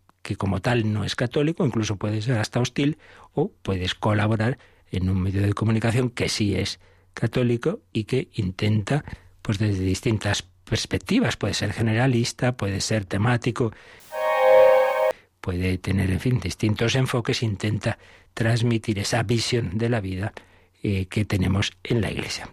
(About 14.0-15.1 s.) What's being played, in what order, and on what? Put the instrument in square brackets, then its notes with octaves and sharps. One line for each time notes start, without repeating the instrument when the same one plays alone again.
[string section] C5 C#5 D#5 G5 G#5 A#5